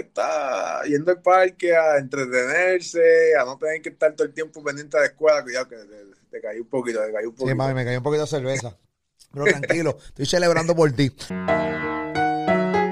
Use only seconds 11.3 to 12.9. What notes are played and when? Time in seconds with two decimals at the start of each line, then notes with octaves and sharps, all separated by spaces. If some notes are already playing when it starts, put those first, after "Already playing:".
Already playing: F#2
11.48 D#2 E5
11.82 D#3
12.15 D#3 F#5
12.47 F#3 E5
12.74 G#4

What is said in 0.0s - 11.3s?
está yendo al parque a entretenerse, a no tener que estar todo el tiempo pendiente de la escuela. Cuidado, que te, caí un poquito, te caí un poquito. Sí, mami, me cayó un poquito de cerveza. Pero tranquilo, estoy celebrando por ti.